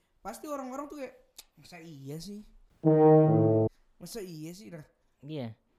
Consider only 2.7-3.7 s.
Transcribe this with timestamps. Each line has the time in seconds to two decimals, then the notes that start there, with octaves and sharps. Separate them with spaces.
2.84 D#3
3.26 A2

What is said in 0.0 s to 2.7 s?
pasti orang-orang tuh kayak masa iya sih